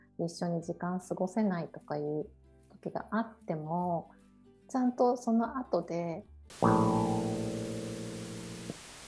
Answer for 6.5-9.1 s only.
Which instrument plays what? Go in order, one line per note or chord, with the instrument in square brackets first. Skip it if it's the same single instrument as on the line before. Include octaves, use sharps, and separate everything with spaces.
[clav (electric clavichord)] A#1 A2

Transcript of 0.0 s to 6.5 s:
一緒に時間過ごせないとかいう時があってもちゃんとその後で